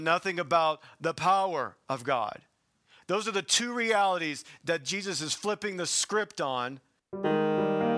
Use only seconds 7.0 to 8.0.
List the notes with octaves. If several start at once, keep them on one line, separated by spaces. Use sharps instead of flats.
G3
D#3 G#3
G3
A#3